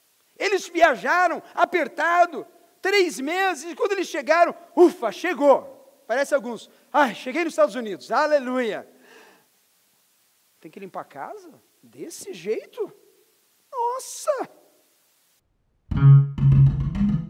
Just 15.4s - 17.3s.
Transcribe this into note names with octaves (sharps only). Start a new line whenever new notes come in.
D#3
C#3
C#3
C#3
D#3
E3
G#3
E3